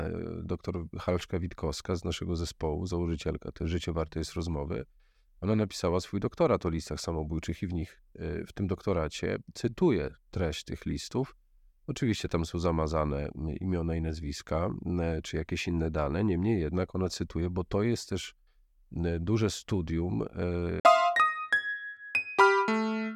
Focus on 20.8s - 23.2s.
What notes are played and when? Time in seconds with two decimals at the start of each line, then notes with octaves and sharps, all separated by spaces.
20.85 E5 F5 C6 D#6
21.16 D#6 A#6
21.53 G#6
22.15 D#7
22.39 G4 B5 F6
22.68 A3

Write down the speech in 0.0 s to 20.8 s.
doktor Halczka Witkowska z naszego zespołu, założycielka też Życie warte jest rozmowy, ona napisała swój doktorat o listach samobójczych i w nich, e, w tym doktoracie cytuje treść tych listów. Oczywiście tam są zamazane imiona i nazwiska, e, czy jakieś inne dane, niemniej jednak ona cytuje, bo to jest też duże studium